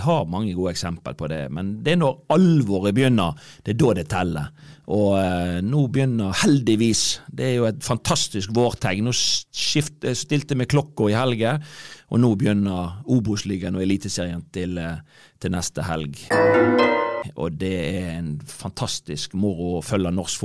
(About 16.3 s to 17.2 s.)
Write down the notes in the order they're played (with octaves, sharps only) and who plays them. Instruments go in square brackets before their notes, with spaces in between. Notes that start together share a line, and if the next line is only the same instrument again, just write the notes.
[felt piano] A1 G#2 [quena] B4 [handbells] B5 A6 A#6
[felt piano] B3 F4 [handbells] D#4
[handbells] A#4 C#5 D5 [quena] A#5 [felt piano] C6 B6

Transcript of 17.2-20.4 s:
Og det er en fantastisk moro å følge norsk